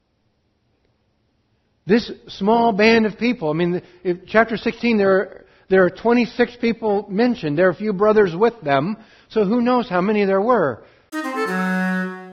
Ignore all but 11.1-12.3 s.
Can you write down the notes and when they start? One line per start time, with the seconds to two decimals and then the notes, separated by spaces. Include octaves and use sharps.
11.12 D#4
11.24 C4
11.35 A4
11.47 F#3